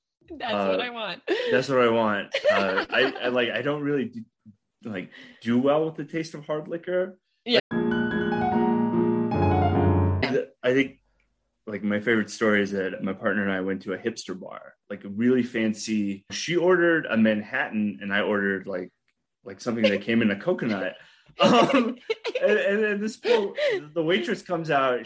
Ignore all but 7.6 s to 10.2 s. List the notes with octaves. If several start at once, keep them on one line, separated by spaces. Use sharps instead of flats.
A#2 F3 G#3 G#6
F#6
A#2 F3 G#3 G#6
F#6
G#5
F#5
A#2 F3 G#3 A#5
A#2 F3 G#3
F#2 D3 F3 G#3 G#5
G#5
F#5
F5
F#2 D3 F3 G#3